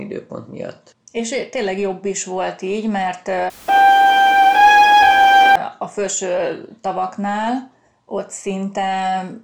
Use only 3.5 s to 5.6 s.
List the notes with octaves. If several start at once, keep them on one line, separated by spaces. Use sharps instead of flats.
G5
G#5
G5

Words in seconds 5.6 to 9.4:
a felső tavaknál ott szinte